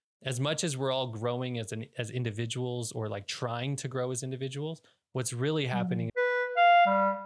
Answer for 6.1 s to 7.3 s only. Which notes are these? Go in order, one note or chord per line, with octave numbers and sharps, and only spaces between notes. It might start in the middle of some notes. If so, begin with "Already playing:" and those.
B4
F5
G3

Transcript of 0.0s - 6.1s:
As much as we're all growing as an, as individuals or like trying to grow as individuals what's really happening mm.